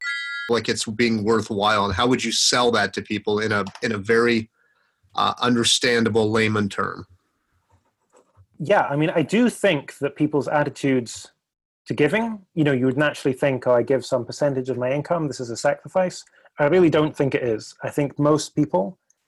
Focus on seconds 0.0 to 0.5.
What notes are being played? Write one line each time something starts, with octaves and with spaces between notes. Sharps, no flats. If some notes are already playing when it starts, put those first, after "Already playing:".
F6 G#6 B6 C7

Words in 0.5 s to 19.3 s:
like it's being worthwhile and how would you sell that to people in a in a very uh, understandable layman term yeah i mean i do think that people's attitudes to giving you know you would naturally think oh i give some percentage of my income this is a sacrifice i really don't think it is i think most people